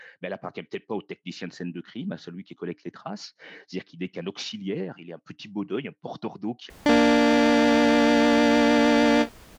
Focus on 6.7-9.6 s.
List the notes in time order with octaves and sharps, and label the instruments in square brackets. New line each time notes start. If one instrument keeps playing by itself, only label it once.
[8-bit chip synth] A#3 D4